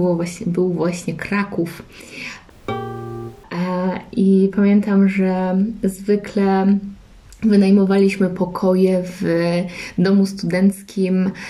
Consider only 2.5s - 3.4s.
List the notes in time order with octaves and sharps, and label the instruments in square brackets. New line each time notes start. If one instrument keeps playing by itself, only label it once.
[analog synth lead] A#2 [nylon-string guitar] G4 [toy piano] G#4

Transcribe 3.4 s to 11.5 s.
I pamiętam, że zwykle wynajmowaliśmy pokoje w domu studenckim